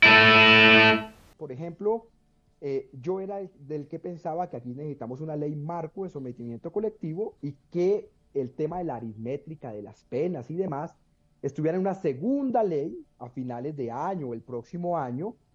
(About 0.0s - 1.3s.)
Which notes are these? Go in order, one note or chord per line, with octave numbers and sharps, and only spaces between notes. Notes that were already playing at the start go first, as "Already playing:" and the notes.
A3 E4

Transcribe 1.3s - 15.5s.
Por ejemplo, eh, yo era del que pensaba que aquí necesitamos una ley marco de sometimiento colectivo y que el tema de la aritmética, de las penas y demás, estuviera en una segunda ley a finales de año el próximo año